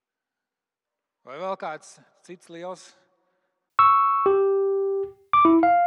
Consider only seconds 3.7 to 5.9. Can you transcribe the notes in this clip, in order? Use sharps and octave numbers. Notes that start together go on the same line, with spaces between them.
C#6 E6
G4
D6
E4
F5